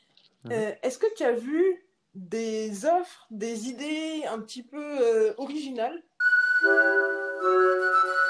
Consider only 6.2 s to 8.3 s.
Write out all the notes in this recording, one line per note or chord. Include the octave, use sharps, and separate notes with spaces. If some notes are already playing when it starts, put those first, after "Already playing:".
Already playing: F#6
E4 G4 C#5
F#4 C#5 E6
F#6
F#6
E6
F#6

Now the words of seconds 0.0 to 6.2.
Mhm. Est-ce que tu as vu des offres, des idées un petit peu originales